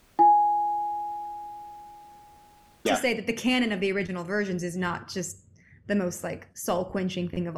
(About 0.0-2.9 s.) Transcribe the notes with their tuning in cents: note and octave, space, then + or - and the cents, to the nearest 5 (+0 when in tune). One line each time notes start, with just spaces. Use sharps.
F4 -35 G#5 +0